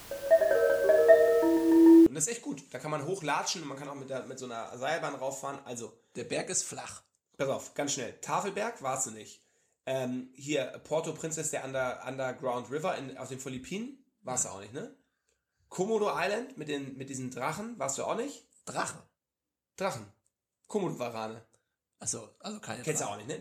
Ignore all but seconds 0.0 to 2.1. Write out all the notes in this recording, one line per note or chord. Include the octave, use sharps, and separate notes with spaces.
C#5
C#5 E5
G4 D#5
A#4 C#5
C#5
G4 D#5
A#4
A#4 E5
A#4
E4
E4
E4
E4